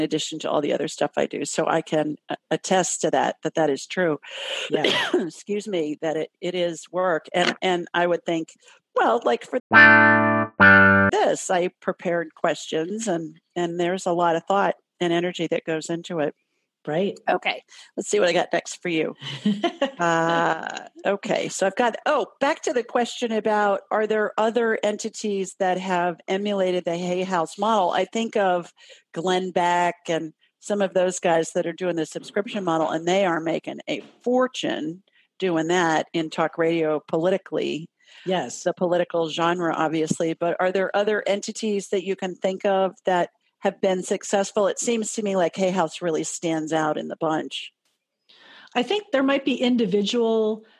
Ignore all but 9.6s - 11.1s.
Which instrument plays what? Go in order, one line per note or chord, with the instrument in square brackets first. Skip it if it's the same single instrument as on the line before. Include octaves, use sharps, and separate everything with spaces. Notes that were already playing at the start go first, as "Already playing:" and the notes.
[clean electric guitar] A2 A3 D4
G2 G3 D4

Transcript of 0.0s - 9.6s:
addition to all the other stuff I do. So I can uh, attest to that, that that is true. Yeah. Excuse me, that it, it is work. And, and I would think, well, like for